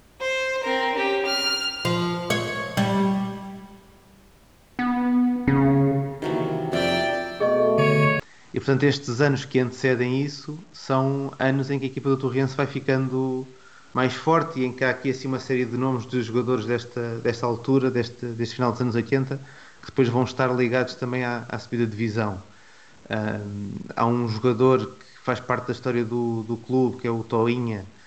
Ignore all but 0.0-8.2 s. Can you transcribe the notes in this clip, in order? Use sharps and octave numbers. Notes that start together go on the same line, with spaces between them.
C5
C4 A#4
C#4 G4
F6
F3
C#5
G3
B3
C#3 C#4
C3 D#3 E3 F#3 A#3
F2 D5 E5 G5
B2 A3 G#4 D#5 C#6
D3 C#5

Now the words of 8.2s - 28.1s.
E portanto, estes anos que antecedem isso são anos em que a equipa do Torriense vai ficando mais forte e em que há aqui assim uma série de nomes de jogadores desta, desta altura, deste, deste final dos anos 80, que depois vão estar ligados também à, à subida de divisão. Uh, há um jogador que faz parte da história do, do clube, que é o Toinha,